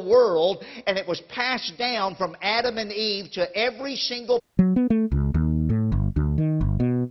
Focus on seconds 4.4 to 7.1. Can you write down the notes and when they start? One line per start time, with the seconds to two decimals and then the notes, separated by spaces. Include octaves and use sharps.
4.59 F#3
4.76 B3
4.90 A3
5.12 C#2
5.34 D#2
5.70 A2
5.92 G1
6.16 D2
6.38 D#3
6.61 G1
6.80 B2